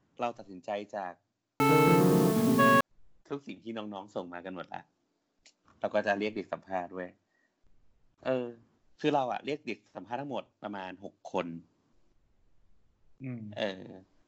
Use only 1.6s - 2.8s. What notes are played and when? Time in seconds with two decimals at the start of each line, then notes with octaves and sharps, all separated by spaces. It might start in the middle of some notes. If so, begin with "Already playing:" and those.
Already playing: C#3 A4
1.69 D#3
1.87 F3
2.00 F#3
2.11 A3
2.24 A3
2.36 A#2
2.47 C3
2.59 C#5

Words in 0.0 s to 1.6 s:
เราตัดสินใจจาก